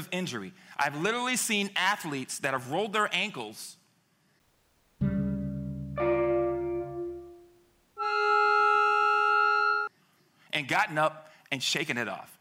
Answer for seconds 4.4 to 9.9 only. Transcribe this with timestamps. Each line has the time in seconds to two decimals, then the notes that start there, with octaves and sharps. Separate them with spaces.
5.01 D2 C#3 G3
5.98 F4 D5
7.99 G#4 E6 F6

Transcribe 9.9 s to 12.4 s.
and gotten up and shaking it off.